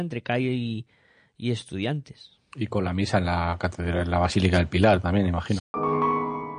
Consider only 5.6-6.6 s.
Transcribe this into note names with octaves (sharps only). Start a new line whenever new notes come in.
D#3 G#3 B3 D6
C#6
C6
B5 C#6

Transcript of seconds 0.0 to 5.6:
entre CAI y, y estudiantes. Y con la misa en la catedral, en la Basílica del Pilar también, imagino.